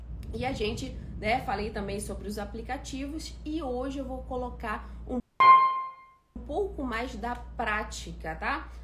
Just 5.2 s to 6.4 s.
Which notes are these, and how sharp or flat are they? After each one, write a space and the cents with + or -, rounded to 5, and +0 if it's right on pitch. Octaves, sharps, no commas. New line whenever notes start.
C6 +10